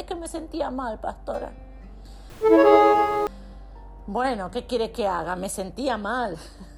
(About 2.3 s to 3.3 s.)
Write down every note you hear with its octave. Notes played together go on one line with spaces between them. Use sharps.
A4
E4
C#5
G#4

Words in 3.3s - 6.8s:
Bueno, ¿qué quiere que haga? Me sentía mal.